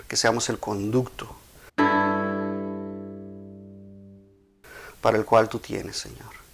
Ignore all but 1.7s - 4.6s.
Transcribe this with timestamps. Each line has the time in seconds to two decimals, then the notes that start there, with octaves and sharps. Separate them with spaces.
1.78 G2 E4 A4